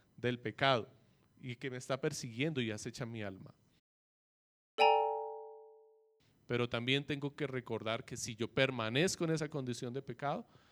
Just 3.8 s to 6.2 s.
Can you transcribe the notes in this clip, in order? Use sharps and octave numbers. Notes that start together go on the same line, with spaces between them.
A4 D5 G5 G#5 A#5